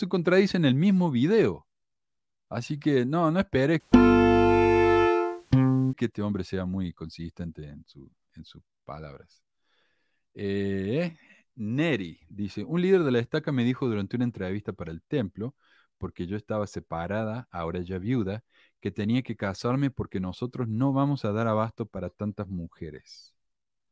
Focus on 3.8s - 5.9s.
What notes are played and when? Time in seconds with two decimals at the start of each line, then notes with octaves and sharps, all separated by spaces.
3.94 G1 B3 F4 A4
5.53 C3